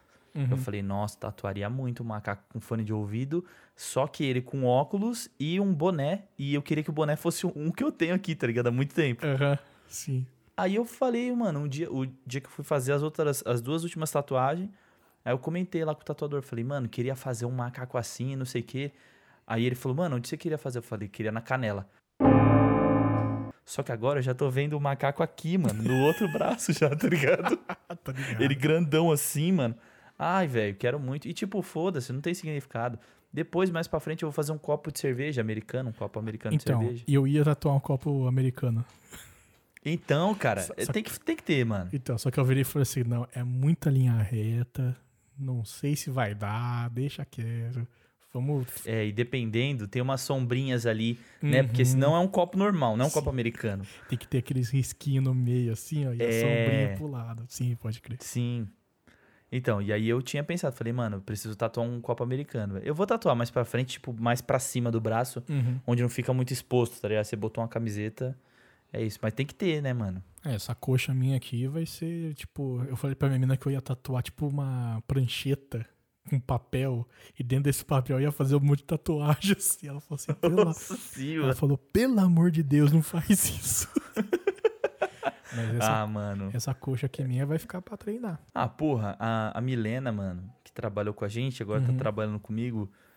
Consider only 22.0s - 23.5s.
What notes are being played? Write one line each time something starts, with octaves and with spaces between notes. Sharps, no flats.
A1 D3 C4 D4